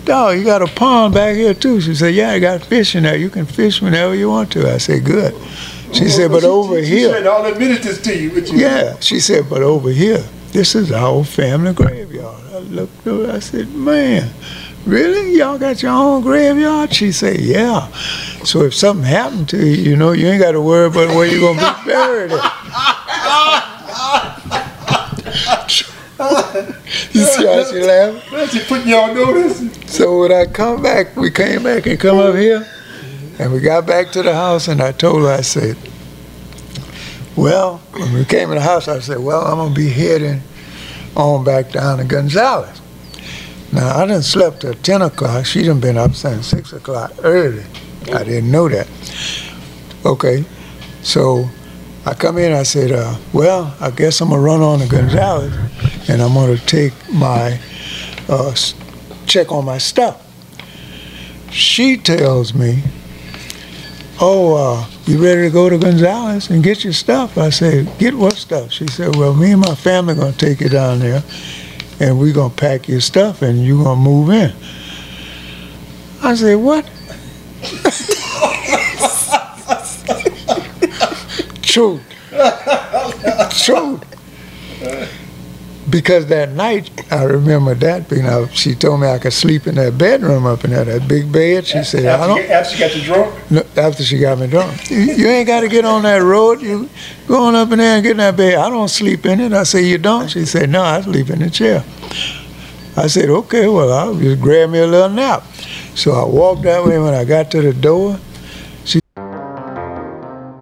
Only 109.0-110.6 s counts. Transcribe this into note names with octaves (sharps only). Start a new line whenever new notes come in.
G2 G3
D#3
C#3
C3
G3
F2 F3
D#2 D#3
C3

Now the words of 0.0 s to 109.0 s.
"Dog, you got a pond back here too?" She said, "Yeah, I got fish in there. You can fish whenever you want to." I said, "Good." She said, "But she, over she, here." She said all the amenities to you. you. Yeah, she said, "But over here, this is our family graveyard." I looked up, I said, man, really? Y'all got your own graveyard? She said, yeah. So if something happened to you, you know, you ain't got to worry about where you're going to be buried you see how she laughing? She putting on notice. So when I come back, we came back and come up here, and we got back to the house, and I told her, I said, well, when we came in the house, I said, well, I'm going to be heading on back down to Gonzales. Now, I done slept till 10 o'clock. She done been up since 6 o'clock early. I didn't know that. Okay, so I come in, I said, uh, well, I guess I'm going to run on to Gonzales, and I'm going to take my, uh, check on my stuff. She tells me, oh, uh, you ready to go to Gonzales and get your stuff? I said, get what stuff? She said, well, me and my family going to take you down there and we're going to pack your stuff and you're going to move in. I said, what? Truth. Truth. Because that night I remember that being out. She told me I could sleep in that bedroom up in there, that big bed. She said, I After, don't. you, after she got you drunk? No, after she got me drunk. You, you ain't got to get on that road. You go on up in there and get in that bed. I don't sleep in it. I said, you don't? She said, no, I sleep in the chair. I said, okay, well, I'll just grab me a little nap. So I walked that way. When I got to the door, she